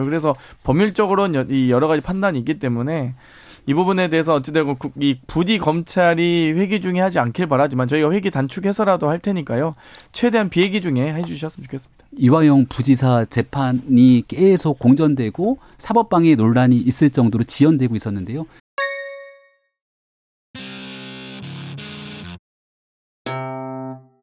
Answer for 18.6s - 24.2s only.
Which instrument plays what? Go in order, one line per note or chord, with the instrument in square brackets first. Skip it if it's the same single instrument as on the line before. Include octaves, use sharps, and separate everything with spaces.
[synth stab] C#5 A#6 C#7
[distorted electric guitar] G3 C4
C#3 F3
D3 G#3
F2
[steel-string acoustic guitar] C3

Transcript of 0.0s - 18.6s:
그래서 법률적으로는 이 여러 가지 판단이 있기 때문에 이 부분에 대해서 어찌되고 이 부디 검찰이 회기 중에 하지 않길 바라지만 저희가 회기 단축해서라도 할 테니까요. 최대한 비회기 중에 해주셨으면 좋겠습니다. 이화영 부지사 재판이 계속 공전되고 사법방해 논란이 있을 정도로 지연되고 있었는데요.